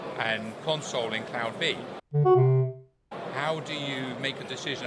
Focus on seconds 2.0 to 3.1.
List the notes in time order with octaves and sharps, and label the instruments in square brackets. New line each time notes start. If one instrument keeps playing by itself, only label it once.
[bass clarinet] D3
F#4
C3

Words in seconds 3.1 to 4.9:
How do you make a decision?